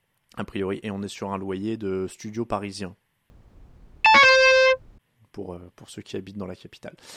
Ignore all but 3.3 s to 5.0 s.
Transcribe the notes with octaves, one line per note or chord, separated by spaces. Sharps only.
A5
C#5
C5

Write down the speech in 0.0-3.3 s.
a priori, et on est sur un loyer de studio parisien.